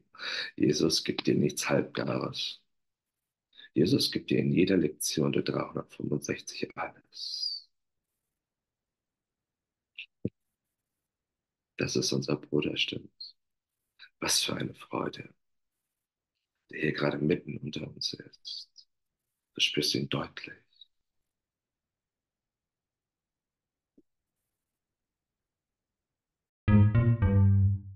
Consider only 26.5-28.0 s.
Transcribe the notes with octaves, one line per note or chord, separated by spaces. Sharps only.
G#2
A#2
G2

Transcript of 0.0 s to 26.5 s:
Jesus gibt dir nichts Halbgares. Jesus gibt dir in jeder Lektion der 365 alles. Das ist unser Bruder, stimmt's? Was für eine Freude, der hier gerade mitten unter uns ist. Du spürst ihn deutlich.